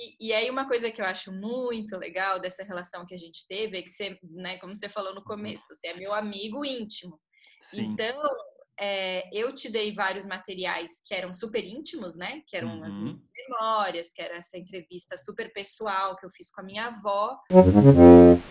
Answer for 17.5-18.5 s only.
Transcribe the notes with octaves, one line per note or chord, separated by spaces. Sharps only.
F#3
F#2
G#2
C#3
F2